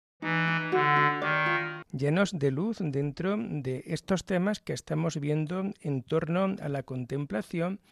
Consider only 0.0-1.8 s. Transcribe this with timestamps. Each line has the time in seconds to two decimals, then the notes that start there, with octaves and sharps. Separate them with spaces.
0.22 E3 D#4
0.48 D#4
0.72 D3 F#4
0.96 D4
1.22 D#3 D5
1.46 F4